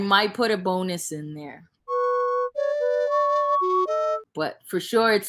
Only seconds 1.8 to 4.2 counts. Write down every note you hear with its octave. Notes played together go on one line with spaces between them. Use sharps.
B4 C#6
C#5 D5
B4
C#6
F#4
A4 D#5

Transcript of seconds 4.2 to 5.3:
but for sure, it's